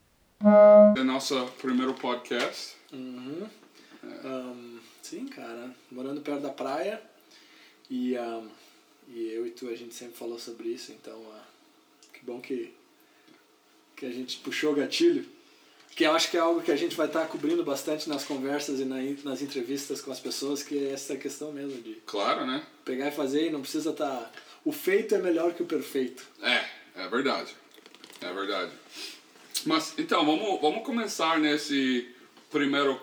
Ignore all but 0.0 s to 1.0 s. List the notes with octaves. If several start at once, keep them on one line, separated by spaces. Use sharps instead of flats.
G#3